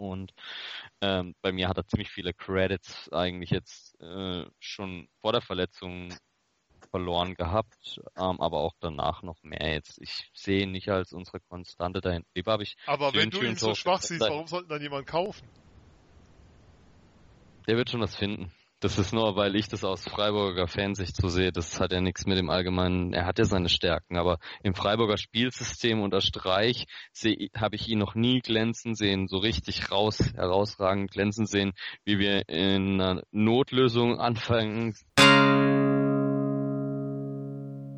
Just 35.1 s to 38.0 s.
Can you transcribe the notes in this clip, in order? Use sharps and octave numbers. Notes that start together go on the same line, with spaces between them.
C#3 G#3 F5 A#5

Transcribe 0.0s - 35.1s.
Und ähm, bei mir hat er ziemlich viele Credits eigentlich jetzt äh, schon vor der Verletzung verloren gehabt, ähm, aber auch danach noch mehr jetzt. Ich sehe ihn nicht als unsere Konstante dahin. Lieber habe ich. Aber wenn du ihn so schwach siehst, warum sollte dann jemand kaufen? Der wird schon was finden. Das ist nur, weil ich das aus Freiburger Fansicht so sehe. Das hat ja nichts mit dem allgemeinen, er hat ja seine Stärken, aber im Freiburger Spielsystem unter Streich habe ich ihn noch nie glänzen sehen, so richtig raus, herausragend glänzen sehen, wie wir in einer Notlösung anfangen,